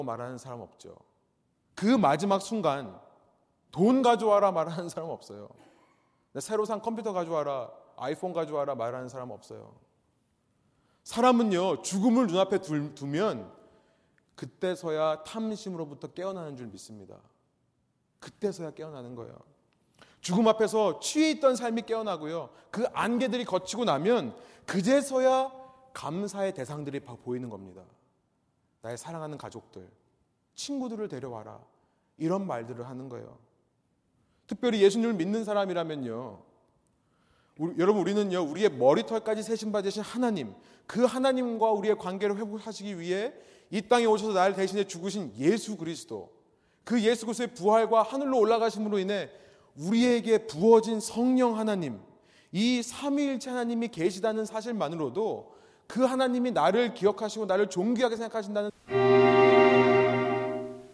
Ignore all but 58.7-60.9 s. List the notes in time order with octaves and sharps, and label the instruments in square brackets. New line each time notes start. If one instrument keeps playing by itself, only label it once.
[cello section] B2 C4 D#4 G4 D#5 F5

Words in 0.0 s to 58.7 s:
말하는 사람 없죠. 그 마지막 순간, 돈 가져와라 말하는 사람 없어요. 새로 산 컴퓨터 가져와라, 아이폰 가져와라 말하는 사람 없어요. 사람은요, 죽음을 눈앞에 두면 그때서야 탐심으로부터 깨어나는 줄 믿습니다. 그때서야 깨어나는 거예요. 죽음 앞에서 취해 있던 삶이 깨어나고요. 그 안개들이 거치고 나면 그제서야 감사의 대상들이 보이는 겁니다. 나의 사랑하는 가족들, 친구들을 데려와라. 이런 말들을 하는 거예요. 특별히 예수님을 믿는 사람이라면요. 우리, 여러분 우리는요 우리의 머리털까지 세신 받으신 하나님 그 하나님과 우리의 관계를 회복하시기 위해 이 땅에 오셔서 나를 대신해 죽으신 예수 그리스도 그 예수 그리스도의 부활과 하늘로 올라가심으로 인해 우리에게 부어진 성령 하나님, 이 삼위일체 하나님이 계시다는 사실만으로도 그 하나님이 나를 기억하시고 나를 존귀하게 생각하신다는